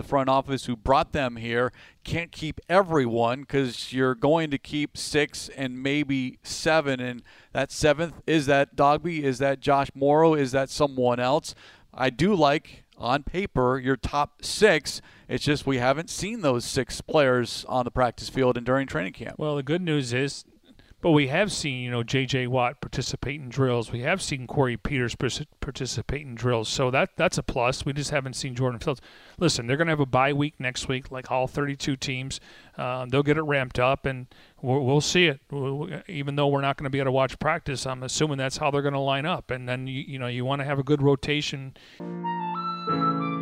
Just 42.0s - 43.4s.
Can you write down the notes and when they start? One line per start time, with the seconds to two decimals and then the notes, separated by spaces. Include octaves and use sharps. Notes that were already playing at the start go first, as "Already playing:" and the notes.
Already playing: F3 A#3 D4
42.24 A#5
42.40 A5
42.55 E6
42.87 C#3 E3 A3
43.19 D6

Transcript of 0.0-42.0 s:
the front office who brought them here. Can't keep everyone because you're going to keep six and maybe seven. And that seventh is that Dogbe? Is that Josh Mauro? Is that someone else? I do like on paper your top six. It's just we haven't seen those six players on the practice field and during training camp. Well, the good news is but we have seen, you know, J.J. Watt participate in drills. We have seen Corey Peters participate in drills. So that that's a plus. We just haven't seen Jordan Phillips. Listen, they're going to have a bye week next week, like all 32 teams. Uh, they'll get it ramped up, and we'll, we'll see it. We'll, even though we're not going to be able to watch practice, I'm assuming that's how they're going to line up. And then you, you know you want to have a good rotation.